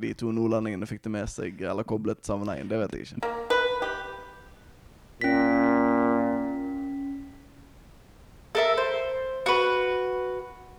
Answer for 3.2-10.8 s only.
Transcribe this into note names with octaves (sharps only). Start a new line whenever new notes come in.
A#3
B4
G4
A#2 C#4 B6
A4 A#4 E5
C5
F#4 B4